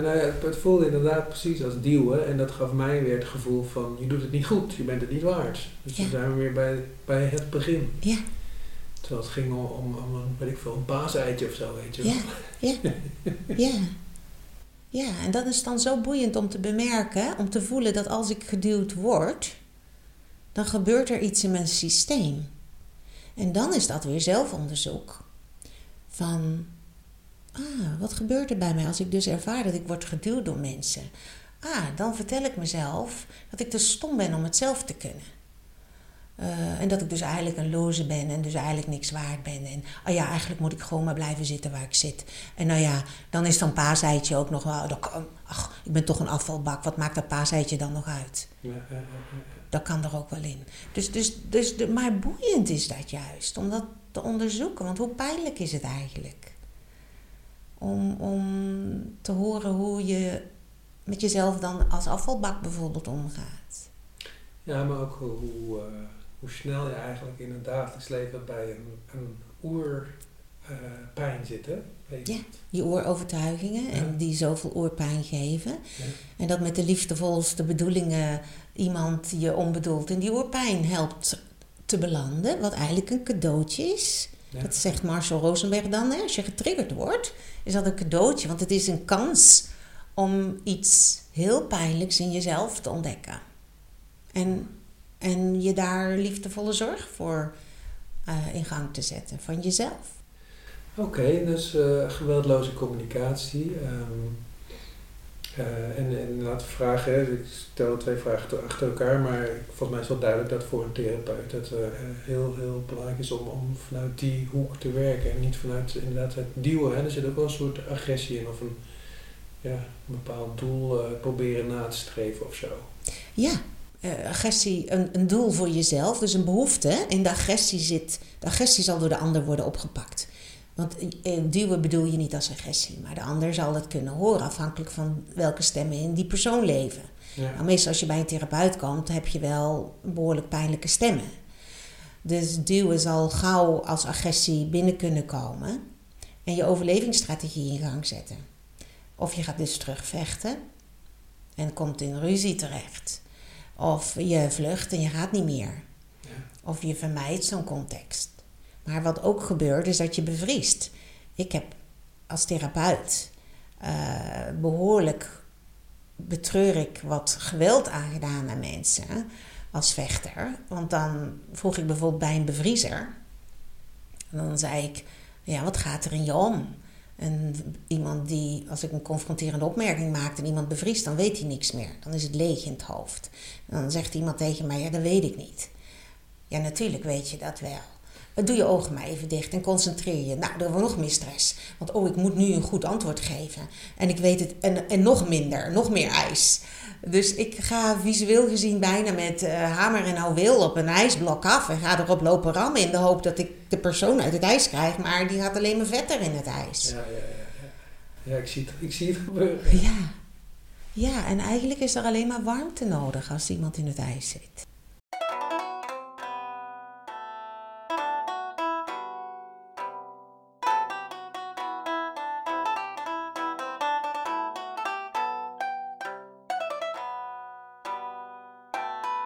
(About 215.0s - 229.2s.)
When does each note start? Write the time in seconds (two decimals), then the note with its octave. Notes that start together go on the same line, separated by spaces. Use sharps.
215.13 F#5
215.21 E5
215.29 B2 F#3 B3
215.41 D4
215.50 E4
215.59 F#4
215.83 B3
215.89 C4
216.18 C3 G3 B3
217.07 B2 A3
217.90 E4
217.97 B2 A3 D4
218.28 F#4
218.58 E4
218.87 D3 G3 B3 F#4
219.77 C3 G3 B3
220.63 B4
220.66 C3 F#3 B3 A4
220.90 G4
221.11 F#4
221.34 F#4
221.57 E3 B3 F#4
221.86 E4
222.16 D4
222.46 C3 G3 B3 E4
222.65 A4
222.76 G4
222.97 D4
223.06 E4
223.36 E3 G3 B3 E4
223.59 C4
223.81 D4
224.04 D4
224.14 D4
224.25 B2 A3 E4
224.56 F#4
224.77 A4
224.85 G4
225.15 B2 F#3 B3 A4
225.60 G5
226.01 G5
226.05 C3 G3
226.50 F#5
226.60 E5
226.70 D5
226.81 E5
226.94 B2 F#3 B3
227.85 B2 G3 B3
228.74 B2 A3 G5
229.04 B4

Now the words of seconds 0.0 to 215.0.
Nou ja, het, voelde inderdaad precies als duwen. En dat gaf mij weer het gevoel van, je doet het niet goed, je bent het niet waard. Dus Ja. dan zijn we weer bij, bij het begin. Ja. Terwijl het ging om, om, om een, weet ik veel, een paaseitje of zo, weet je wel. Ja, ja, ja. Ja, en dat is dan zo boeiend om te bemerken, om te voelen dat als ik geduwd word, dan gebeurt er iets in mijn systeem. En dan is dat weer zelfonderzoek. Van, ah, wat gebeurt er bij mij als ik dus ervaar dat ik word geduwd door mensen? Ah, dan vertel ik mezelf dat ik te stom ben om het zelf te kunnen. Eh, en dat ik dus eigenlijk een loze ben en dus eigenlijk niks waard ben. En oh ja, eigenlijk moet ik gewoon maar blijven zitten waar ik zit. En nou ja, dan is dan paaseitje ook nog wel. Ach, ik ben toch een afvalbak, wat maakt dat paaseitje dan nog uit? Ja, ja, ja, dat kan er ook wel in. Dus, dus, dus de, maar boeiend is dat juist, om dat te onderzoeken. Want hoe pijnlijk is het eigenlijk? Om, om te horen hoe je met jezelf dan als afvalbak bijvoorbeeld omgaat. Ja, maar ook hoe, uh, hoe snel je eigenlijk in het dagelijks leven bij een, een oerpijn uh, zit. Hè? Ja, je oerovertuigingen en die zoveel oerpijn geven. Ja. En dat met de liefdevolste bedoelingen iemand je onbedoeld in die oerpijn helpt te belanden. Wat eigenlijk een cadeautje is. Dat zegt Marcel Rosenberg dan. Hè? Als je getriggerd wordt, is dat een cadeautje. Want het is een kans om iets heel pijnlijks in jezelf te ontdekken. En, en je daar liefdevolle zorg voor uh, in gang te zetten van jezelf. Oké, dus uh, geweldloze communicatie. Um, uh, en, en we vragen, ik stel twee vragen achter elkaar, maar volgens mij is wel duidelijk dat voor een therapeut het heel, heel belangrijk is om, om vanuit die hoek te werken en niet vanuit inderdaad het duwen. Hè. Er zit ook wel een soort agressie in of een ja, een bepaald doel proberen na te streven of zo. Ja, uh, agressie, een, een doel voor jezelf, dus een behoefte. In de agressie zit, de agressie zal door de ander worden opgepakt. Want uh, duwen bedoel je niet als agressie, maar de ander zal het kunnen horen afhankelijk van welke stemmen in die persoon leven. Ja. Nou, meestal als je bij een therapeut komt, heb je wel behoorlijk pijnlijke stemmen. Dus duwen zal gauw als agressie binnen kunnen komen en je overlevingsstrategie in gang zetten. Of je gaat dus terugvechten en komt in ruzie terecht. Of je vlucht en je gaat niet meer. Of je vermijdt zo'n context. Maar wat ook gebeurt is dat je bevriest. Ik heb als therapeut uh, behoorlijk betreur ik wat geweld aangedaan aan mensen als vechter. Want dan vroeg ik bijvoorbeeld bij een bevriezer. En dan zei ik, ja, wat gaat er in je om? En iemand die, als ik een confronterende opmerking maak en iemand bevriest, dan weet hij niks meer. Dan is het leeg in het hoofd. En dan zegt iemand tegen mij, ja, dat weet ik niet. Ja, natuurlijk weet je dat wel. Doe je ogen maar even dicht en concentreer je. Nou, er wordt nog meer stress. Want oh, ik moet nu een goed antwoord geven. En ik weet het, en, en nog minder, nog meer ijs. Dus ik ga visueel gezien bijna met uh, hamer en houweel op een ijsblok af. En ga erop lopen rammen in de hoop dat ik de persoon uit het ijs krijg. Maar die gaat alleen maar vetter in het ijs. Ja, ja, ja. Ja, ik zie het, ik zie het gebeuren. Ja. ja, en eigenlijk is er alleen maar warmte nodig als iemand in het ijs zit.